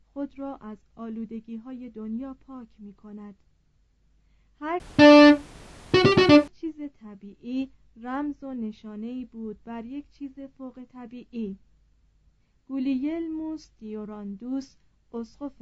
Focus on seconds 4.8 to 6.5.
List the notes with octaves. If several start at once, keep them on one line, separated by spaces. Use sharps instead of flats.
D4
F#4
G4
F#4
D4